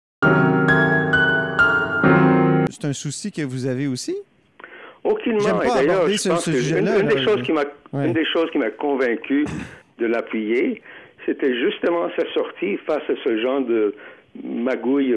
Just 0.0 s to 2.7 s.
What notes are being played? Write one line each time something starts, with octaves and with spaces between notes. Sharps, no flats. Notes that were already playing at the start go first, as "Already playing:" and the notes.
C3 D#3 F#3 C#4 F6
G#6
F#6
F6
D#3 F#3 C4 F4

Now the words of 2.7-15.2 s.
c'est un souci que vous avez aussi? Aucunement. Et d'ailleurs, je pense ce que une, une, des choses qui m'a, ouais. une des choses qui m'a convaincu de l'appuyer, c'était justement sa sortie face à ce genre de magouille,